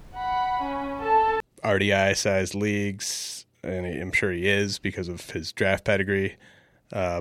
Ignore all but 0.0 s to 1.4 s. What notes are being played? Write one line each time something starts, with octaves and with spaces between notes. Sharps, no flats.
F#5 B5
C#4
A4 A5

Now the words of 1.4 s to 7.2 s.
RDI sized leagues, and I'm sure he is because of his draft pedigree. Uh,